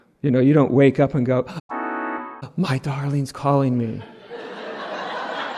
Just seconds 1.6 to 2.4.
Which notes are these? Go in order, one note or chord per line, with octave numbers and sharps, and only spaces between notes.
B3 C#4 D#4 E4 F#4 A4